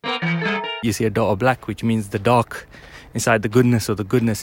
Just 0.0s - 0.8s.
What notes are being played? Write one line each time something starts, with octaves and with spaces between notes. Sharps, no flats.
A#3 B3 A#4
E3
G3 G#4 A4
A#4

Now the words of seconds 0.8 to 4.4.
you see a dot of black which means the dark inside the goodness or the goodness